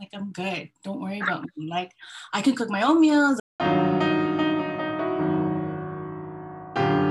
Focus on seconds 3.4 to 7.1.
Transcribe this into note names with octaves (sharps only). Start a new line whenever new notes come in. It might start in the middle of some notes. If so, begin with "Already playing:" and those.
G#1 G2 D#3 F#3 D#4 F4
D#4
D#4
D#4
D#4
E4 F#4
G#1 F#2 D#3 F#3
G1 F#2 D3 F4 G4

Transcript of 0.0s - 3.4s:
Like, I'm good. Don't worry about me. Like, I can cook my own meals.